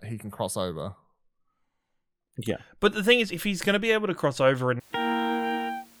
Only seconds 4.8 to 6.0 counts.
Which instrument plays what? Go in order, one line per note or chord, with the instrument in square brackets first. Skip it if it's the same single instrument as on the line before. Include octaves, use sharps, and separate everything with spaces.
[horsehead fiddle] A#3 E4 [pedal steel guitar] A#4 [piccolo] G5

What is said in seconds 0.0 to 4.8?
he can cross over. Yeah, But the thing is if he's going to be able to cross over and